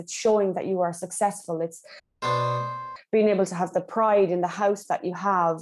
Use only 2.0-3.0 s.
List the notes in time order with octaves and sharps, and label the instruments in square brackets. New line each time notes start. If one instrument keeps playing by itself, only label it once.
[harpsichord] B2 B3 D4 C5